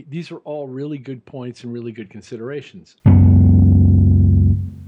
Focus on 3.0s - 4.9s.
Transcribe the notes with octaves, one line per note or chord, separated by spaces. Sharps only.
C#2 F#2 B3